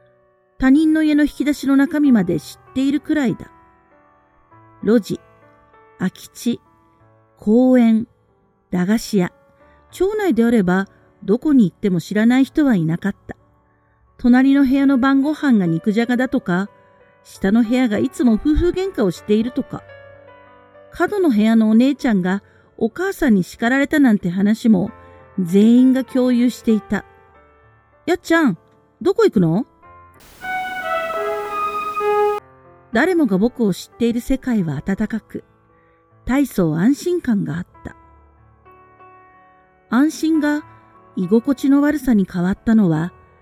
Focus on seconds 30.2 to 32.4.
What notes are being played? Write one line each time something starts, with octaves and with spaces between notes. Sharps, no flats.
F#5
E5
G#4
D#6
G#4